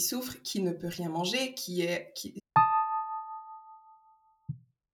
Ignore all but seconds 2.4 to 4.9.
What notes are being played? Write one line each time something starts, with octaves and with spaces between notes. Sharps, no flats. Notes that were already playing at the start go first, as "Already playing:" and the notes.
A5 D#6